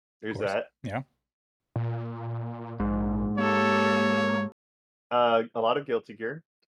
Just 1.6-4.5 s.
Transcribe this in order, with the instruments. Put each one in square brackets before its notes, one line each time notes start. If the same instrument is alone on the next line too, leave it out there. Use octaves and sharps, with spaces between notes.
[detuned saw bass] A#2
[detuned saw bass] A#1 [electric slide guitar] G#2
[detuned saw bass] A#3 [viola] G4 A4 [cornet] C#5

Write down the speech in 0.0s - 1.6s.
there's that. Yeah.